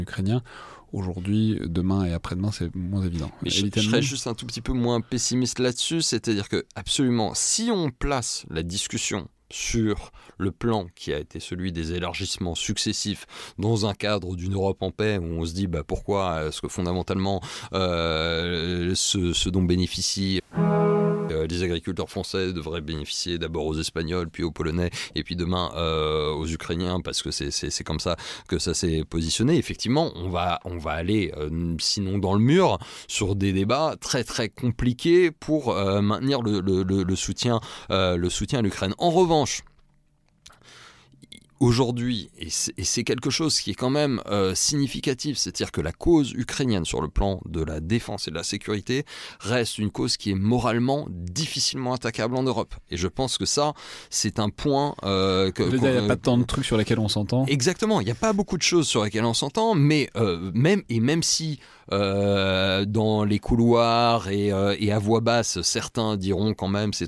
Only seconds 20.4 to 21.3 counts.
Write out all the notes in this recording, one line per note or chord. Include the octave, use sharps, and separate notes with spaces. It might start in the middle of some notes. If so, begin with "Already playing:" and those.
E3 G#3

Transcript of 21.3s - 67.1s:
euh, les agriculteurs français devrait bénéficier d'abord aux Espagnols puis aux Polonais et puis demain euh, aux Ukrainiens parce que c'est comme ça que ça s'est positionné. Effectivement on va, on va aller sinon dans le mur sur des débats très très compliqués pour maintenir le soutien, le soutien à l'Ukraine. En revanche aujourd'hui, et c'est quelque chose qui est quand même euh, significatif, c'est-à-dire que la cause ukrainienne sur le plan de la défense et de la sécurité reste une cause qui est moralement difficilement attaquable en Europe. Et je pense que ça, c'est un point euh, que... Il n'y a pas tant de trucs sur lesquels on s'entend. Exactement, il n'y a pas beaucoup de choses sur lesquelles on s'entend, mais euh, même, et même si euh, dans les couloirs et, euh, et, à voix basse, certains diront quand même c'est